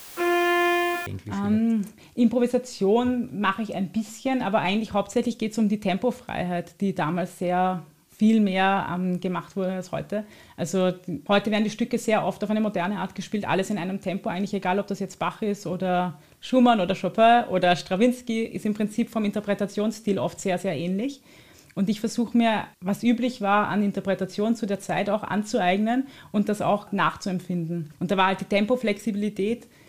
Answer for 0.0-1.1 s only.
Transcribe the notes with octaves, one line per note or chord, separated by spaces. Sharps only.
F4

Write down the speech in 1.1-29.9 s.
Enkelschüler? Ähm, Improvisation mache ich ein bisschen, aber eigentlich hauptsächlich geht es um die Tempofreiheit, die damals sehr viel mehr ähm, gemacht wurde als heute. Also heute werden die Stücke sehr oft auf eine moderne Art gespielt, alles in einem Tempo, eigentlich egal, ob das jetzt Bach ist oder Schumann oder Chopin oder Stravinsky, ist im Prinzip vom Interpretationsstil oft sehr, sehr ähnlich. Und ich versuche mir, was üblich war, an Interpretation zu der Zeit auch anzueignen und das auch nachzuempfinden. Und da war halt die Tempoflexibilität,